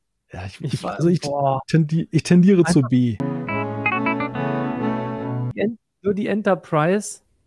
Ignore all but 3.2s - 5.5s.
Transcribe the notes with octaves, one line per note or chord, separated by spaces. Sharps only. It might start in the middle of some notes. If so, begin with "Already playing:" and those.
Already playing: C#3 E3 B3
A2 G#3 C#4 E4
G#4
B2 A3 C#4 F#4
E4
D4
C#3 E3 A3 B3 C#4
B2 A3 C#4
B2